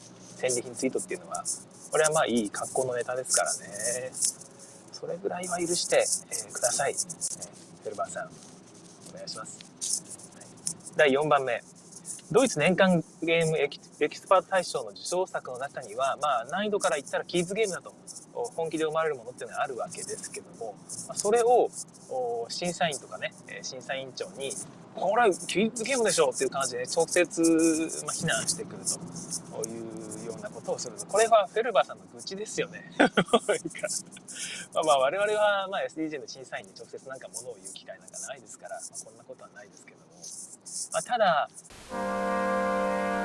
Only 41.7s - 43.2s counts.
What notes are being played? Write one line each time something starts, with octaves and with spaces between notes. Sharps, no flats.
G3 A#3 D4 C5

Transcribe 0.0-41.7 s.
戦利品ツイートっていうのは、これはまあいい格好のネタですからね。それぐらいは許して、え、ください。えー、フェルバーさん、お願いします。はい、第4番目。ドイツ年間ゲームエキスパート大賞の受賞作の中には、まあ、難易度から言ったらキッズゲームだと本気で生まれるものっていうのがあるわけですけども、まあそれを審査員とかね審査委員長にこれはキッズゲームでしょっていう感じで、直接、まあ、非難してくるという ようなことをするこれはフェルバーさんの愚痴ですよね まあまあ我々はまあ SDJ の審査員に直接なんかものを言う機会なんかないですから、まあ、こんなことはないですけども、まあ、ただ